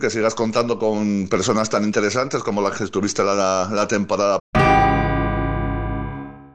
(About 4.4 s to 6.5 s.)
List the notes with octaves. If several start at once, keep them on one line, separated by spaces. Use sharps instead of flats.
G#1 C#2 E3 F3 G4 D#5 F#5 D6